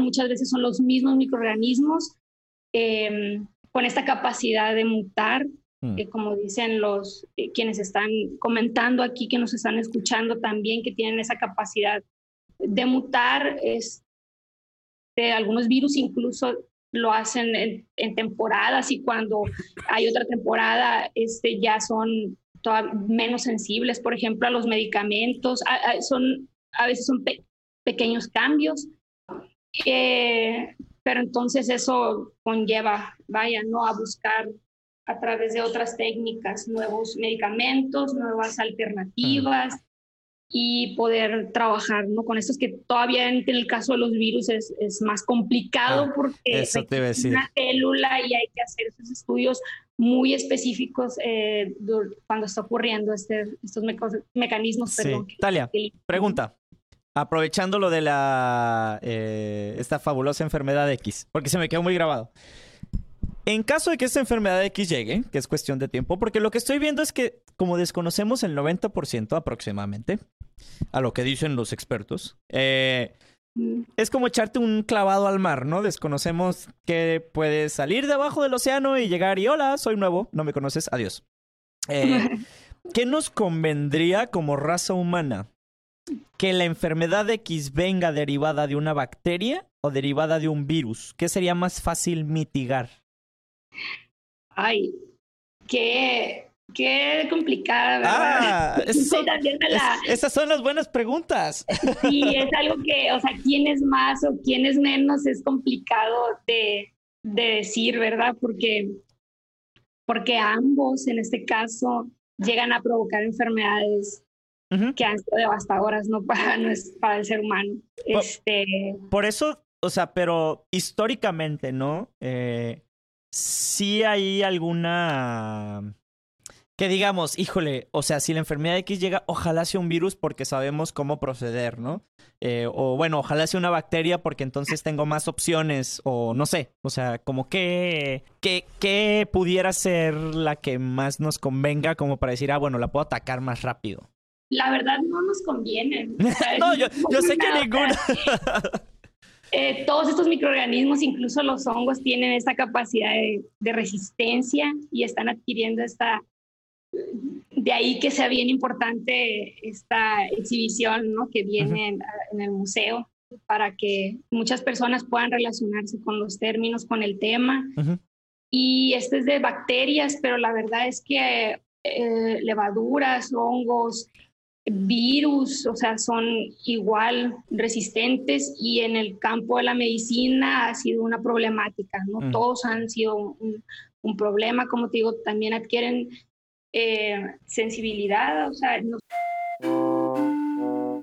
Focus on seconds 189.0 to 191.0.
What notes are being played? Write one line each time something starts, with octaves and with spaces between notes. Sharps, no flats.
F5
C3 E4
D4
B2